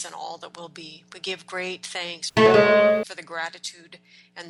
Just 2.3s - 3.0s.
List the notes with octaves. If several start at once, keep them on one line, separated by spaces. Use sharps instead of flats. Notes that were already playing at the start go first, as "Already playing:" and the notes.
A3
F#3
G#3